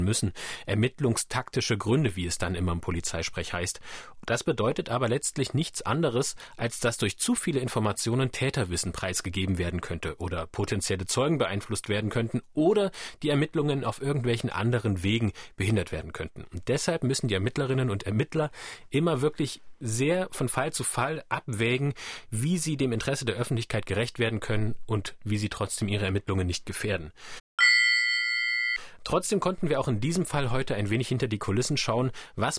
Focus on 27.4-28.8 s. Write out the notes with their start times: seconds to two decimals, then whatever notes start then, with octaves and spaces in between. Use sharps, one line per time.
27.59 F6 B6 C7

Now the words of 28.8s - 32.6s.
Trotzdem konnten wir auch in diesem Fall heute ein wenig hinter die Kulissen schauen, was